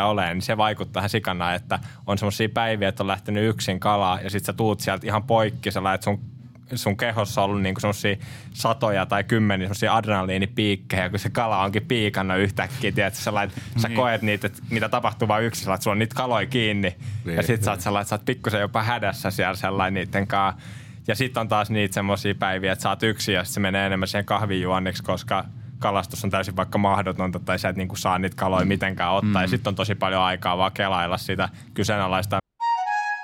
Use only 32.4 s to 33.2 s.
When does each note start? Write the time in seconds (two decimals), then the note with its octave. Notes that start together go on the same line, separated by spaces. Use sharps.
32.60 A#5
32.76 F#5
32.85 G#5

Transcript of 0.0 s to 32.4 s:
olemaan, niin se vaikuttaa sikana, että on semmoisia päiviä, että on lähtenyt yksin kalaa ja sitten sä tuut sieltä ihan poikki, sä lähet sun sun kehossa ollut niinku semmosia satoja tai kymmeniä semmosia adrenaliinipiikkejä, kun se kala onkin piikannut yhtäkkiä, tiedät, sä, lait, sä niin. koet niitä, että mitä tapahtuu vaan yksin, että sulla on niitä kaloja kiinni. Niin, ja sit sä oot sellainen, että sä oot pikkusen jopa hädässä siellä sellainen niiden kanssa. Ja sitten on taas niitä semmoisia päiviä, että sä oot yksin ja se menee enemmän siihen kahvijuonniksi, koska kalastus on täysin vaikka mahdotonta tai sä et niinku saa niitä kaloja mitenkään ottaa. Mm. Ja sitten on tosi paljon aikaa vaan kelailla sitä, kyseenalaistaa